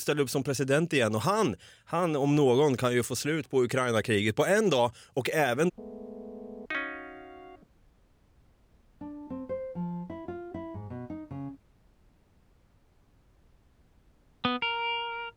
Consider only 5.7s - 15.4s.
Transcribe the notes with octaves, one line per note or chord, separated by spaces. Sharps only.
G#3 A3 B3
C#4 D#4 F#4 F5
D4
C4
C5
F3
E4
F4
E4
G#2
B2
D#4
C#3
B3
A#4